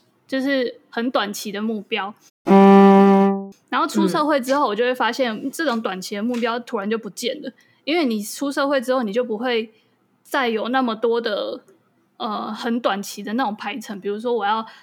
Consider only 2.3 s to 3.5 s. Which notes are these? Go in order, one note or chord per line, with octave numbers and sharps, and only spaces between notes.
G3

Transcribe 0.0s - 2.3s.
就是很短期的目标。